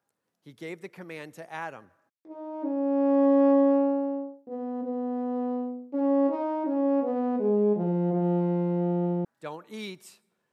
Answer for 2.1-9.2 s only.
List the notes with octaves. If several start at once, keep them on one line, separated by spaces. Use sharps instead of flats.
D#4
C#4
B3
B3
C#4
D#4
C#4
B3
G#3
F3
F3